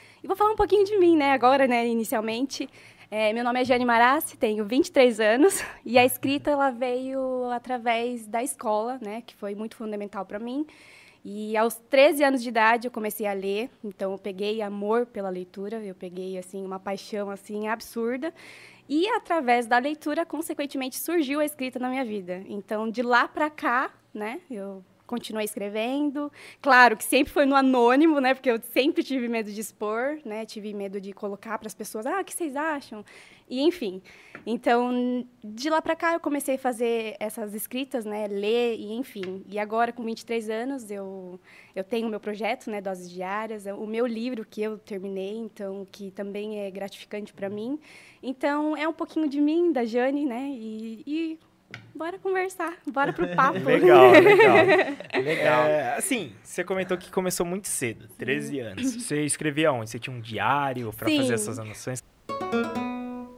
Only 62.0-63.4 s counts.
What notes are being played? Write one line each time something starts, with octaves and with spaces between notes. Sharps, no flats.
C#5
F#4
A#3
E4
B3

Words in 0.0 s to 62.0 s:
E vou falar um pouquinho de mim, né, agora, né, inicialmente. É, meu nome é Jane Marassi, tenho 23 anos e a escrita ela veio através da escola, né, que foi muito fundamental para mim. E aos 13 anos de idade eu comecei a ler, então eu peguei amor pela leitura, eu peguei assim uma paixão assim absurda. E através da leitura, consequentemente, surgiu a escrita na minha vida. Então, de lá para cá, né, eu continuei escrevendo. Claro que sempre foi no anônimo, né? Porque eu sempre tive medo de expor, né? Tive medo de colocar para as pessoas, ah, o que vocês acham? E enfim. Então, de lá para cá eu comecei a fazer essas escritas, né, ler e enfim. E agora com 23 anos eu eu tenho o meu projeto, né, Doses Diárias, o meu livro que eu terminei, então que também é gratificante para mim. Então, é um pouquinho de mim, da Jane, né? E, e bora conversar, bora pro papo. legal, legal. legal. É, assim, você comentou que começou muito cedo, 13 anos. Você escrevia onde? Você tinha um diário para fazer essas anotações?